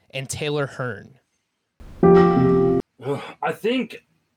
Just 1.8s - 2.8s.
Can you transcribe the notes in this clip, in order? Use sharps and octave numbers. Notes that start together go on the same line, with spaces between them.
F3 G4
C3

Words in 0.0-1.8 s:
and Taylor Hearn.